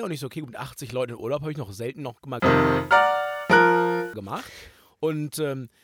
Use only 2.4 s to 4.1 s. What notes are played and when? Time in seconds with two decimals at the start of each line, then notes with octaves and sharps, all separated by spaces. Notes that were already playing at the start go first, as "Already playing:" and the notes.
2.42 F2 C3 D#3
2.91 D5 F#5 A#5 F6
3.49 F3 A#4 F#6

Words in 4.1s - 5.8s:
gemacht. Und ähm,